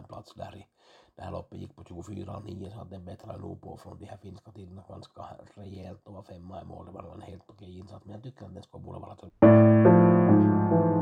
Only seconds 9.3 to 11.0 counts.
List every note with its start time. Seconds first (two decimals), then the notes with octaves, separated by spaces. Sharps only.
9.42 A2 D5
9.85 F3
10.29 G#2
10.71 E3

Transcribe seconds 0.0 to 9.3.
en plats där i det här loppet gick på 24,9 så att den bättrade nog på från de här finska tiderna ganska rejält och var femma i mål. Det var en helt okej insats men jag tycker att den skulle borde vara till